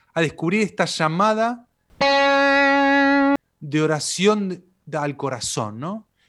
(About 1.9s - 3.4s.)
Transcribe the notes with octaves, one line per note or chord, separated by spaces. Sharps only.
C#4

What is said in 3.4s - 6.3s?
de oración al corazón, ¿no?